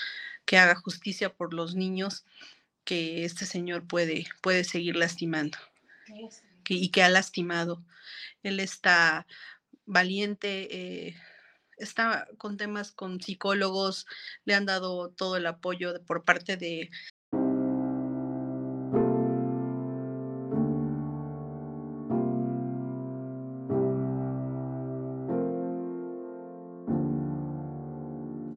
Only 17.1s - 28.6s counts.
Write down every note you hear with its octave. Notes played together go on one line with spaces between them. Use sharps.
C2 C3 G3 C4 D#4
C3 G3 A#3 F4 A4
D#2 D3 A3
C3 G3 A#3 F4
C2 C3 G3
F3 A3 C4 F4 A#4
D#2 D3 F3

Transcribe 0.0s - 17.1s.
que haga justicia por los niños que este señor puede, puede seguir lastimando y que ha lastimado. Él está valiente. Eh, está con temas con psicólogos, le han dado todo el apoyo por parte de,